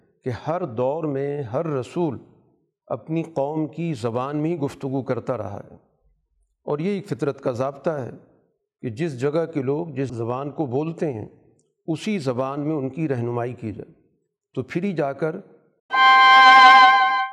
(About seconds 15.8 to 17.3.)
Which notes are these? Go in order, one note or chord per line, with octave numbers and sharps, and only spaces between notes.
G5 C6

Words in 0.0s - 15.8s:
کہ ہر دور میں ہر رسول اپنی قوم کی زبان میں ہی گفتگو کرتا رہا ہے۔ اور یہ ایک فطرت کا ضابطہ ہے کہ جس جگہ کے لوگ جس زبان کو بولتے ہیں، اسی زبان میں ان کی رہنمائی کی جائے۔ تو پھر ہی جا کر